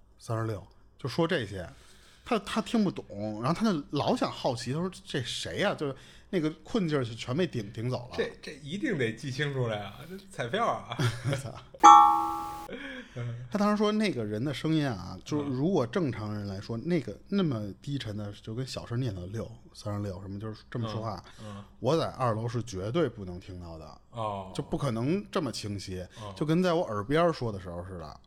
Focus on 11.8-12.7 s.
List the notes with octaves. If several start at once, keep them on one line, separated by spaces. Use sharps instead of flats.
E4 G#5 C#6 D6 E6